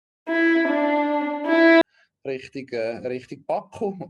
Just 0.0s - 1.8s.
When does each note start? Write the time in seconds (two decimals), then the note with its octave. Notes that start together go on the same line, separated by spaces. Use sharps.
0.29 E4
0.68 D4
1.47 E4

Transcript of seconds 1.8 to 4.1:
Richtung, äh, Richtung Baku.